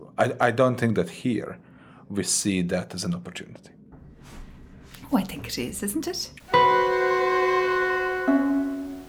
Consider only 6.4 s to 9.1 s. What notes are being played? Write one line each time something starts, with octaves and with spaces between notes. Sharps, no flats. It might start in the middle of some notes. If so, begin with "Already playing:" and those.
F#4 B4 C5
C#4 E5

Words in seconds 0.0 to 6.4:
I, I don't think that here we see that as an opportunity. Oh, I think it is, isn't it?